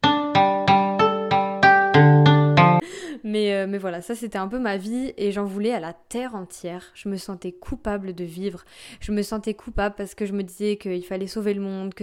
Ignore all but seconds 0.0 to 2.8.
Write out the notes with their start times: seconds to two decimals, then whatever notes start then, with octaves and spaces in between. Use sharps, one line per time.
0.04 D4
0.35 G3
0.68 G3
0.99 A4
1.31 G3
1.63 G4
1.94 D3
2.26 D4
2.57 F3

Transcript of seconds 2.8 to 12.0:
mais, mais voilà, ça c'était un peu ma vie et j'en voulais à la terre entière. Je me sentais coupable de vivre. Je me sentais coupable parce que je me disais qu'il fallait sauver le monde, que